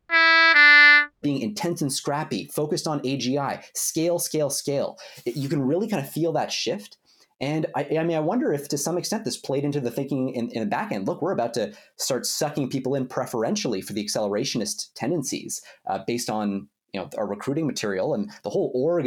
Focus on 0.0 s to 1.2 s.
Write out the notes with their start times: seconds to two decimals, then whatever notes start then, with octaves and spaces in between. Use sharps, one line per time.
0.12 E4
0.55 D4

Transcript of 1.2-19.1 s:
being intense and scrappy, focused on AGI, scale, scale, scale. You can really kind of feel that shift. And I, I, mean, I wonder if to some extent this played into the thinking in, in, the back end. Look, we're about to start sucking people in preferentially for the accelerationist tendencies uh, based on you know our recruiting material, and the whole org